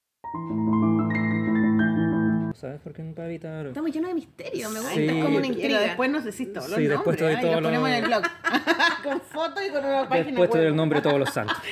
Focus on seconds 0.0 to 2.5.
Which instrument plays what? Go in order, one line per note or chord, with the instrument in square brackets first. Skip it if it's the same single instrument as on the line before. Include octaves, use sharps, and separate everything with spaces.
[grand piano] A#5
E3 C6
A2
A#5
A2
C6
E3 D6
E3 E6
A#6
A2 C7
E3 A#6
A2
A6
A2
E3 G6
E3
A2
E3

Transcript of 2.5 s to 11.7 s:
¿sabes? Porque para evitar. Estamos llenos de misterio, me gusta. Sí. Es como una Pero intriga. después nos decís todos los Sí, después nombres, te doy y todos los ponemos en el blog. con fotos y con una página Después te doy el nombre de todos los santos.